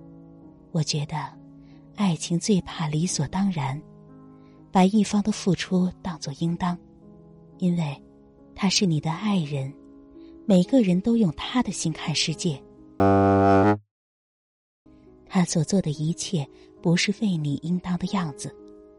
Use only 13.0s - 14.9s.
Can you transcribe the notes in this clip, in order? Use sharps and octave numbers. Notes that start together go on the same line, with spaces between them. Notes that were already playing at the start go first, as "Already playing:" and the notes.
Already playing: G2
G#2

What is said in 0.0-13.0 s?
我觉得，爱情最怕理所当然，把一方的付出当作应当，因为他是你的爱人，每个人都用他的心看世界，